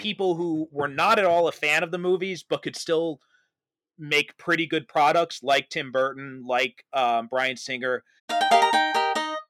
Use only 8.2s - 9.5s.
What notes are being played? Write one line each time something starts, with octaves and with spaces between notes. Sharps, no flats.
D#4 F5
G5
G4 A#4 D#5 F5
A#5
D#4 G5
G4 A#4 D#5
D#4 D#5